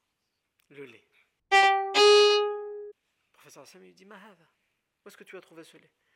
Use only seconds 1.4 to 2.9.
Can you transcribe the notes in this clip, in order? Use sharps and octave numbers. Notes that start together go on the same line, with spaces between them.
G4
G#4